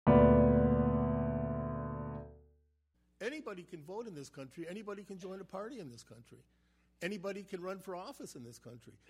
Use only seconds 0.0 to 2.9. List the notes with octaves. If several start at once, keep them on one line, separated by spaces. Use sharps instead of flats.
D2 A#2 B3 D5 B5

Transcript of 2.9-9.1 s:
anybody can vote in this country, anybody can join a party in this country, anybody can run for office in this country.